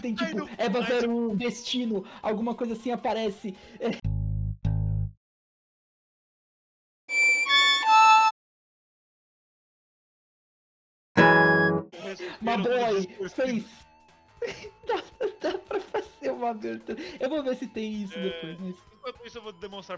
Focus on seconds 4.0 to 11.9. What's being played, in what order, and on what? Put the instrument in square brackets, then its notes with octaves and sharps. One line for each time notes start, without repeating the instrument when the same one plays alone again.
[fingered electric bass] G#1
G#1
[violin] D7
C#6 A6
A5 E6
[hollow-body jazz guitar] F#2 E3 G#3 [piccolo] G#6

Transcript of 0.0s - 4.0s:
tem tipo Eva ai, 01, Destino, alguma coisa assim aparece.